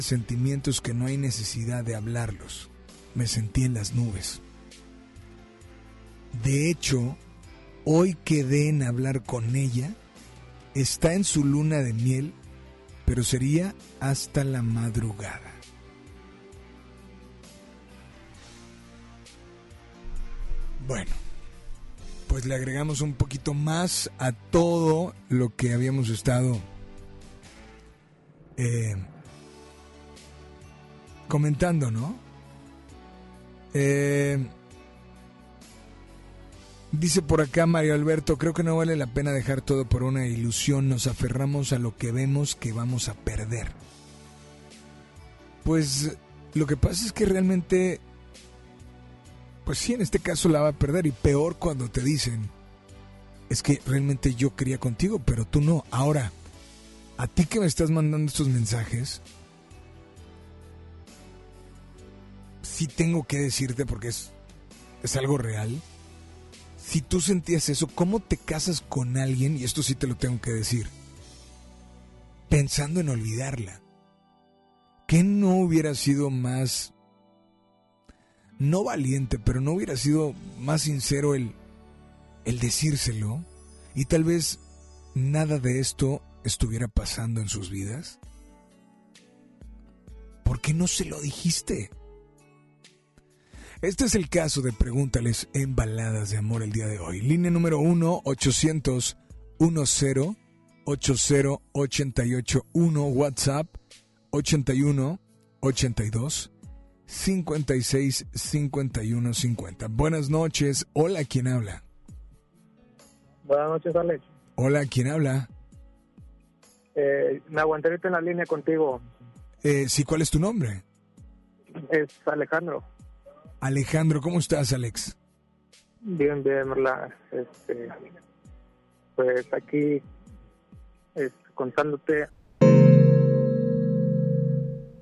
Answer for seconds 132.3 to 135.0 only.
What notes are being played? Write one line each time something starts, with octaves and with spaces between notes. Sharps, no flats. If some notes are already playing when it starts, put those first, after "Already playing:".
C#3 E3 G#3 A#3 A#4 C5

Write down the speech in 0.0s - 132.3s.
sentimientos que no hay necesidad de hablarlos. Me sentí en las nubes. De hecho, hoy quedé en hablar con ella. Está en su luna de miel, pero sería hasta la madrugada. Bueno, pues le agregamos un poquito más a todo lo que habíamos estado eh, comentando, ¿no? Eh, dice por acá Mario Alberto, creo que no vale la pena dejar todo por una ilusión, nos aferramos a lo que vemos que vamos a perder. Pues lo que pasa es que realmente pues sí, en este caso la va a perder y peor cuando te dicen, es que realmente yo quería contigo, pero tú no. Ahora, a ti que me estás mandando estos mensajes, sí tengo que decirte porque es, es algo real. Si tú sentías eso, ¿cómo te casas con alguien? Y esto sí te lo tengo que decir. Pensando en olvidarla. ¿Qué no hubiera sido más no valiente, pero no hubiera sido más sincero el, el decírselo y tal vez nada de esto estuviera pasando en sus vidas? ¿Por qué no se lo dijiste? Este es el caso de Pregúntales en Baladas de Amor el día de hoy. Línea número 1 800 10 80 88 1 WhatsApp 81 82 56 51 50. Buenas noches. Hola, ¿quién habla? Buenas noches, Alex. Hola, ¿quién habla? Eh, me aguanté ahorita en la línea contigo. Eh, sí, ¿cuál es tu nombre? Es Alejandro. Alejandro, ¿cómo estás, Alex? Bien, bien, Merla. Este, pues aquí contándote